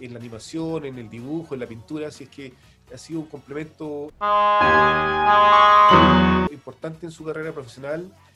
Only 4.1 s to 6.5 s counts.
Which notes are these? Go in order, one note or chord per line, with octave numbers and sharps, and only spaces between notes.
G#3
D#2 G4 G#5
G#3
C#6
E2 F#3 F#7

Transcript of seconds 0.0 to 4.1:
en la animación, en el dibujo, en la pintura, así es que ha sido un complemento